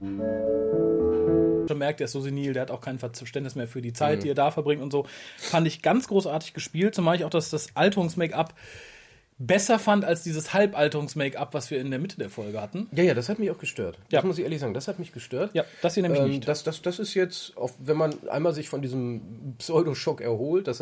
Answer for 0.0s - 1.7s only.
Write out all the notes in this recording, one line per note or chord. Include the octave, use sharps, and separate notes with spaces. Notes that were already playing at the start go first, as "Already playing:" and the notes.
Already playing: G2
A3 C#5
D4 A4
E3
E2
E3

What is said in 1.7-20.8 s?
schon merkt, der ist so senil, der hat auch kein Verständnis mehr für die Zeit, die er da verbringt und so. Fand ich ganz großartig gespielt, zumal ich auch das, das Alterungs-Make-up besser fand als dieses Halbalterungs-Make-up, was wir in der Mitte der Folge hatten. Ja, ja, das hat mich auch gestört. Ja. Das muss ich ehrlich sagen, das hat mich gestört. Ja, das hier nämlich Ähm, nicht. das, das, das ist jetzt, auf, wenn man einmal sich von diesem Pseudoschock erholt, dass